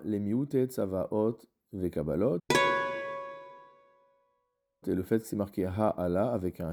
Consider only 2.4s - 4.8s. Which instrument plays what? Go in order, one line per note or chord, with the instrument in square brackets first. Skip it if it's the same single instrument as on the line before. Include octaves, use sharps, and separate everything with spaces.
[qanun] B4 C#5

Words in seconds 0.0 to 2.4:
les miute tzavaot vekabalot,